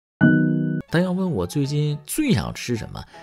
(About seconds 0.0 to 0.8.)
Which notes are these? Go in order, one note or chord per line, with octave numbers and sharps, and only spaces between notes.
D#3 F#3 B3 D#4 F#6